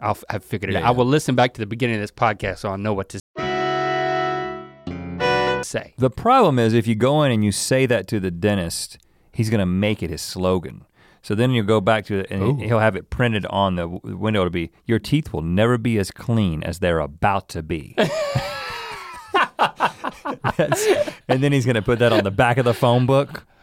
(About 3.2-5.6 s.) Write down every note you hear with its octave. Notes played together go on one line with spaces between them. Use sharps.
C#2 C#3 E4 F#4 E5
F2 C#3
C2 D#3 D4 F#4 B4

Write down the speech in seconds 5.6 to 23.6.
say. The problem is if you go in and you say that to the dentist, he's gonna make it his slogan. So then you go back to it and Ooh. he'll have it printed on the window to be, your teeth will never be as clean as they're about to be. And then he's gonna put that on the back of the phone book.